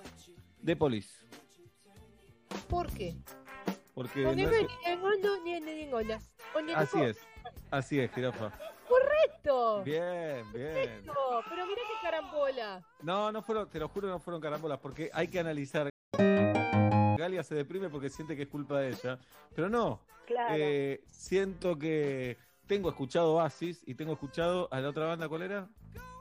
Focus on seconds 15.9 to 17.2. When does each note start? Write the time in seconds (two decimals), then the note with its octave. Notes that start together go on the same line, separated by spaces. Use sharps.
16.14 C#5
16.19 G3 D#5
16.37 G#2
16.55 A#3 G5
16.73 G#2
16.91 G#2 G#5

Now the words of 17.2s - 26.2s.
Galia se deprime porque siente que es culpa de ella. Pero no. Claro. Eh, siento que tengo escuchado Oasis y tengo escuchado a la otra banda, ¿cuál era?